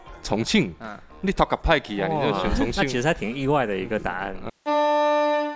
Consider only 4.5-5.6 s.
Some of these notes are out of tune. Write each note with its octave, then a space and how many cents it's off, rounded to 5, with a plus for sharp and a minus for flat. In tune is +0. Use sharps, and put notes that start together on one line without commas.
D4 +20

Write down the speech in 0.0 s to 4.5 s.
重庆，嗯，你 talk 个派克啊，你就选重庆，那其实还挺意外的一个答案，嗯。